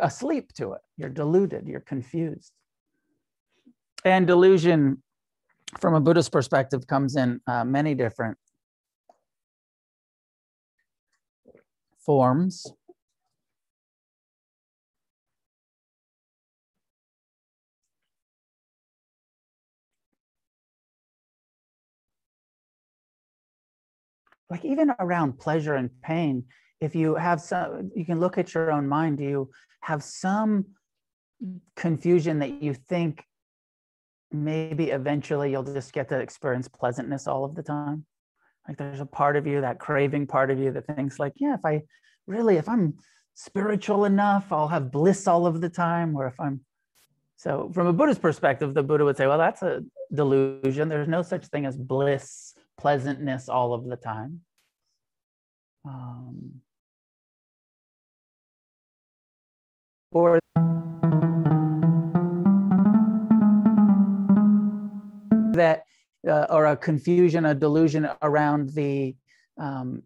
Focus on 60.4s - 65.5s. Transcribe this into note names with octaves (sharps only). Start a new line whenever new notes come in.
E3
E3
D#3
E3
D3
D#3
E3
F3
G3
F#3
G3
G#3
A3
A3
G#3
A3
G#3
G3
G3
G#3
A3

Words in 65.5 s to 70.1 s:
that, uh, or a confusion, a delusion around the, um,